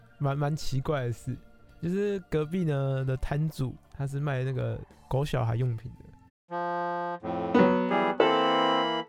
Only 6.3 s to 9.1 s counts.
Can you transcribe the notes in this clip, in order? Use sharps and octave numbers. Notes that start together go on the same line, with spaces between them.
F3
F2 A2
F#3 B3
E3 G3 G#4
E3 A#3 C4 A4 B5